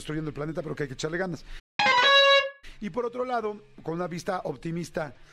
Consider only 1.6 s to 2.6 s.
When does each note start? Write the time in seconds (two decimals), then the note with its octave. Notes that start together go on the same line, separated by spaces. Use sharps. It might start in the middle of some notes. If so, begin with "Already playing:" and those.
1.80 G#5
1.86 C5
1.92 B5
1.98 B4
2.04 C#5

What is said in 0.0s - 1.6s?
destruyendo el planeta, pero que hay que echarle ganas.